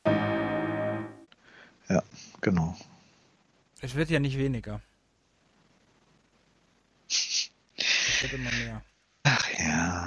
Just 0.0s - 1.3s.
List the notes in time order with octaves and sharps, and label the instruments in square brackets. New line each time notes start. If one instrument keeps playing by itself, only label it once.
[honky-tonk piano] A1 G#2 D#4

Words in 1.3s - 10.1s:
Ja, genau. Es wird ja nicht weniger. Es wird immer mehr. Ach ja.